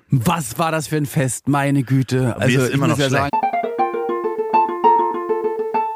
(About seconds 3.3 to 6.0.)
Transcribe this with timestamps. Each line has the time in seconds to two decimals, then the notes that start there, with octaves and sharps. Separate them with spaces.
3.33 A5
3.43 G5
3.53 F5
3.63 A#4 E5
3.78 F4 G5
3.94 A#4
4.09 F4
4.24 A4
4.38 A4
4.53 F4 A5
4.69 F4
4.84 A4 A#5
4.99 F4
5.14 F4
5.29 A4
5.44 A4
5.59 A4
5.74 A4 A5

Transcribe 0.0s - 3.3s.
Was war das für ein Fest, meine Güte. Also Mir ist immer noch ja schlecht.